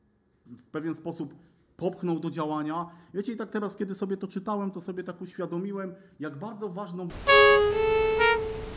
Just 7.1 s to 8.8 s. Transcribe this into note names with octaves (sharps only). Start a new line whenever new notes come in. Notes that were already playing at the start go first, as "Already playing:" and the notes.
G#4 C#5
A4
A#4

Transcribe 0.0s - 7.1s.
w pewien sposób popchnął do działania. Wiecie, i tak teraz, kiedy sobie to czytałem, to sobie tak uświadomiłem, jak bardzo ważną